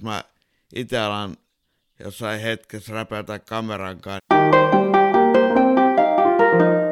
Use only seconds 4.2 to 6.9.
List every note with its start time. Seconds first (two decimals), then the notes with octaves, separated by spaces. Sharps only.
4.31 D#3 G4
4.53 C5
4.72 G3 G5
4.94 G4
5.14 A#3 G4
5.34 C5
5.50 A#3
5.55 C4 G5
5.77 G4
5.97 D#4 F5
6.18 G4
6.25 F4
6.39 A#4
6.52 F3
6.60 D#4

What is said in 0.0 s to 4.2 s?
mä itse alan jossain hetkessä räpätä kamerankaan,